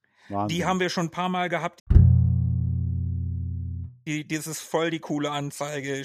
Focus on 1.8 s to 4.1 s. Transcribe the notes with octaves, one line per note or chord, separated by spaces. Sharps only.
F2 B2